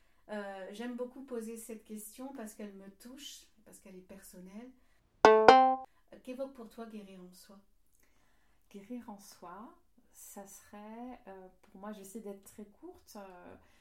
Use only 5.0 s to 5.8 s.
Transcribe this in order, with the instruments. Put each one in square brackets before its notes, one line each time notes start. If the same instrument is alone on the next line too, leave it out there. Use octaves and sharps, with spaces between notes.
[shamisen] A3
C4